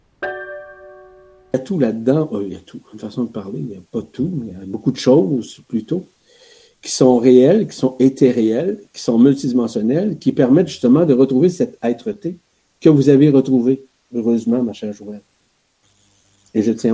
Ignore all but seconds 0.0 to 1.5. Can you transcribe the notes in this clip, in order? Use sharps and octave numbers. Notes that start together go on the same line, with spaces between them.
F#4 D5 G6 A6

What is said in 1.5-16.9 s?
a tout là-dedans, euh, il y a tout, une façon de parler, il n'y a pas tout, mais il y a beaucoup de choses plutôt qui sont réelles, qui sont éthéréelles, qui sont multidimensionnelles, qui permettent justement de retrouver cette être-té que vous avez retrouvé heureusement, ma chère Joël. Et je tiens